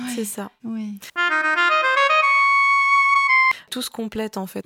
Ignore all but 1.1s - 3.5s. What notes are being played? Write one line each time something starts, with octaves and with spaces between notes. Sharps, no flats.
F4
D#4
D#4
F4
D#5
C5
C#5
D#5
C#6
C#6
C6